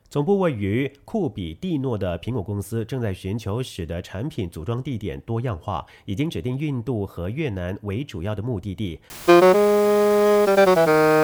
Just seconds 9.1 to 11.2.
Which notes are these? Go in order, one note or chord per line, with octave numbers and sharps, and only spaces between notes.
F3
F#3
G#3
G3
G3
F#3
E3
D#3